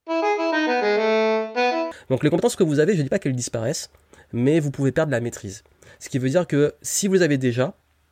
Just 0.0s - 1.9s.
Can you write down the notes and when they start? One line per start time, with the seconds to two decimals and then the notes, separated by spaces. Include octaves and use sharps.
0.09 E4
0.23 G#4
0.38 E4
0.52 D#4
0.67 B3
0.82 G#3
0.97 A3
1.57 B3
1.72 E4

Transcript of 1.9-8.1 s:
Donc les compétences que vous avez, je dis pas qu'elles disparaissent, mais vous pouvez perdre la maîtrise. Ce qui veut dire que si vous avez déjà,